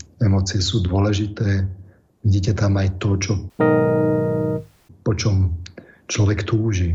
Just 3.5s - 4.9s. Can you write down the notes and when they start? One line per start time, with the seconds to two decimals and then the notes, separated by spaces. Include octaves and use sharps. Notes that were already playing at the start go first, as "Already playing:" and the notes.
3.59 B1 G#2 D#3 A#4 D#5